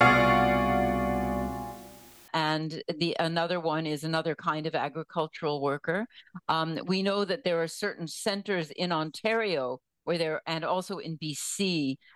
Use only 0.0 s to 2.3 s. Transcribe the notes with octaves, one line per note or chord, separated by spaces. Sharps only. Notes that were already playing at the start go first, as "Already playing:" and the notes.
C2 B2 F4 G#4 D5 F5 F#5 C#6